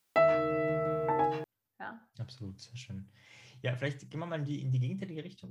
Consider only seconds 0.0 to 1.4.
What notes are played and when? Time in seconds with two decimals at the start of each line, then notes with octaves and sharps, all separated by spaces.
0.16 D#2 E5
0.33 C#3
0.50 C#3
0.68 D#2
0.85 D#2
1.02 C#3
1.08 A5
1.19 G#5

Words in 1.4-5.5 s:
Ja. Absolut, sehr schön. Ja, vielleicht gehen wir mal in die, in die gegenteilige Richtung.